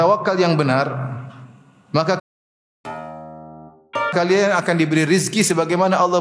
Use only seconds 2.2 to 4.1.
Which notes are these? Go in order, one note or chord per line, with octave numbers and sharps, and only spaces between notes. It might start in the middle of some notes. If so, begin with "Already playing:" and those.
D#2
A#4 D5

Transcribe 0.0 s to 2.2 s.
tawakal yang benar, maka